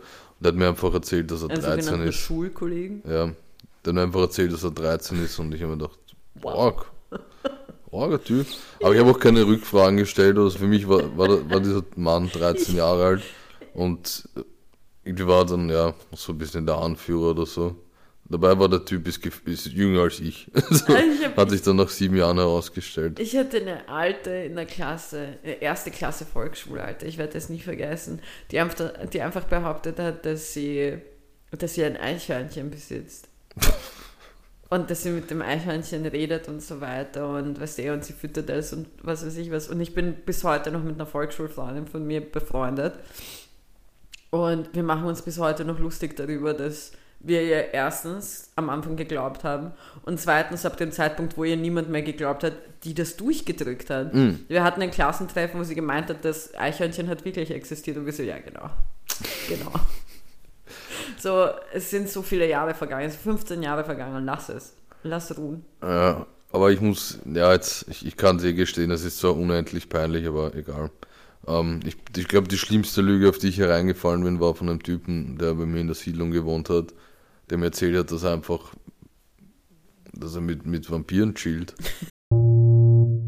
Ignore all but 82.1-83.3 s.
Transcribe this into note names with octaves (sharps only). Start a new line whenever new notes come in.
A#2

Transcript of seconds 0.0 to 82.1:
Und der hat mir einfach erzählt, dass er ein 13 sogenannter ist. Schulkollegen. Ja, der hat mir einfach erzählt, dass er 13 ist und ich habe mir gedacht, Wow. Orger Typ. Aber ich habe auch keine Rückfragen gestellt. Also für mich war, war, war dieser Mann 13 Jahre alt und irgendwie war dann ja so ein bisschen der Anführer oder so. Dabei war der Typ ist, ist jünger als ich. so, Ah, ich hab- hat sich dann nach sieben Jahren herausgestellt. Ich hatte eine alte in der Klasse, erste Klasse Volksschule, Alter, ich werde das nie vergessen, die einfach, die einfach behauptet hat, dass sie, dass sie ein Eichhörnchen besitzt. Und dass sie mit dem Eichhörnchen redet und so weiter und was der und sie füttert das und was weiß ich was. Und ich bin bis heute noch mit einer Volksschulfreundin von mir befreundet. Und wir machen uns bis heute noch lustig darüber, dass wir ihr erstens am Anfang geglaubt haben und zweitens ab dem Zeitpunkt, wo ihr niemand mehr geglaubt hat, die das durchgedrückt hat. Mm. Wir hatten ein Klassentreffen, wo sie gemeint hat, das Eichhörnchen hat wirklich existiert und wir so, ja genau, genau. So, es sind so viele Jahre vergangen, es sind 15 Jahre vergangen, lass es, lass ruhen. Ja, aber ich muss, ja, jetzt, ich, ich kann es eh gestehen, es ist zwar unendlich peinlich, aber egal. Ähm, ich ich glaube, die schlimmste Lüge, auf die ich hereingefallen bin, war von einem Typen, der bei mir in der Siedlung gewohnt hat. Der mir erzählt hat, dass er einfach, dass er mit, mit Vampiren chillt.